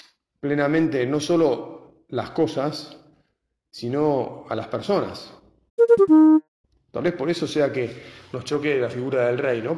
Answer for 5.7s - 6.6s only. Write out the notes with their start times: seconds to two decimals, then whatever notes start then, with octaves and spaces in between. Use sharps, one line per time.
5.79 A#4
5.89 A#4
5.99 G4
6.09 D#4